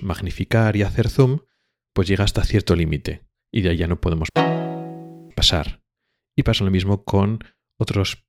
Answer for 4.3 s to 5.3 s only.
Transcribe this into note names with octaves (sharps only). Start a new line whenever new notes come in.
E3 F#3 C#4 D#5 E5 A#5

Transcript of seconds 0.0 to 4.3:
magnificar y hacer zoom, pues llega hasta cierto límite y de ahí ya no podemos